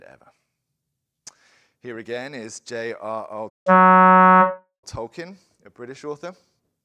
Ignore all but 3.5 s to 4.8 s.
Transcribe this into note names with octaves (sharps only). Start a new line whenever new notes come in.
F#3